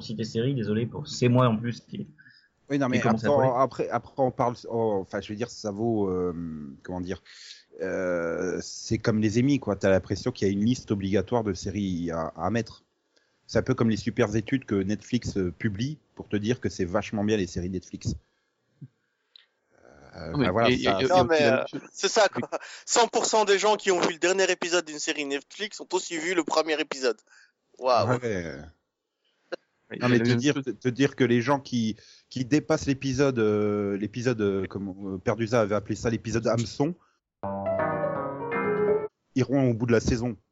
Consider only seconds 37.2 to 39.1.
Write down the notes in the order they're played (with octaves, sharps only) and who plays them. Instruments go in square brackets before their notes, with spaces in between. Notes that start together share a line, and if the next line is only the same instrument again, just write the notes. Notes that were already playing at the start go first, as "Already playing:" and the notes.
[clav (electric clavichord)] G2
[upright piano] E5
[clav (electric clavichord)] D#3 F#3 B3 D4 [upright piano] D#5
[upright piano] D5
C#5
[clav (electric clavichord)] C#3 [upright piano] C5
[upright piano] A#4
[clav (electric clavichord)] E3 G3 C4 F4
[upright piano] G#4
G#4
A4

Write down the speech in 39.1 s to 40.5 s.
iront au bout de la saison.